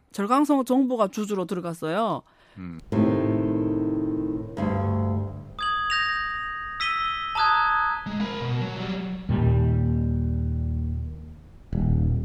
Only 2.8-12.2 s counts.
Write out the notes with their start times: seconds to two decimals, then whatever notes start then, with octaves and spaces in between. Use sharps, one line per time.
2.92 A2 C3 D#3
4.57 D2 G2
5.59 D#6 G#6 F#7
5.90 G6 A#6 F7
6.80 E6 B6 D#7 G7
7.35 A5 A#5 D#6 F#6 G#6
8.06 G#3
8.21 A#4 B5
8.41 B2
8.61 F#3
8.77 F#3 G3
9.29 D#2 A#2 G3
11.73 D#1